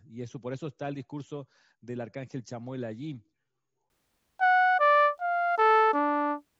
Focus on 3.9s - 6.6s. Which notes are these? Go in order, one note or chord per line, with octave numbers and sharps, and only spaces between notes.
F#5
D5
F5
A4
D4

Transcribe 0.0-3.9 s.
Y eso, por eso está el discurso del arcángel Chamuel allí.